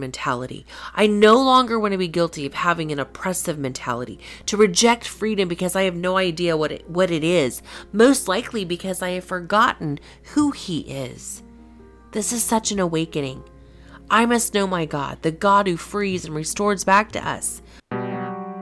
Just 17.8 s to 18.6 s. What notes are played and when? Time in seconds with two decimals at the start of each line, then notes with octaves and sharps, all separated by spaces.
17.91 B2 G3 G4
18.11 F#3 F#4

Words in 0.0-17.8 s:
mentality. I no longer want to be guilty of having an oppressive mentality, to reject freedom because I have no idea what it, what it is, most likely because I have forgotten who He is. This is such an awakening. I must know my God, the God who frees and restores back to us